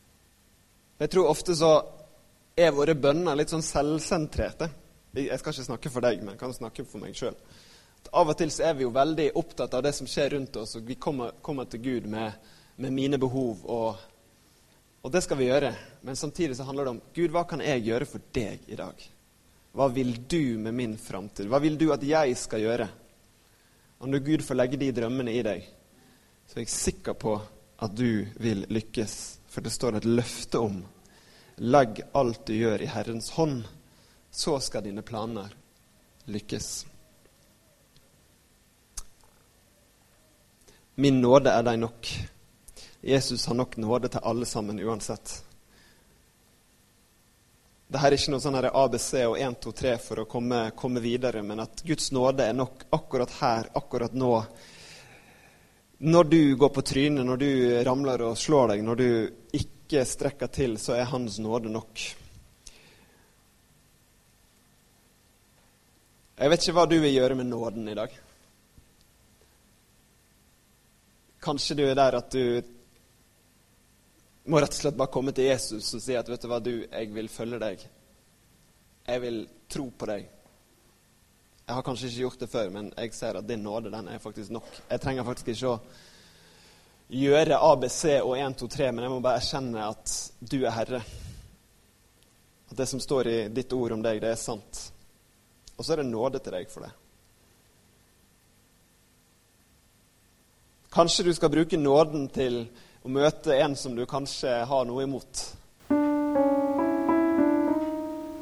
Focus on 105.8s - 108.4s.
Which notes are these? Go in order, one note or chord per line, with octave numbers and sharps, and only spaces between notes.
D4
C#4
E4
E4
D4
D#4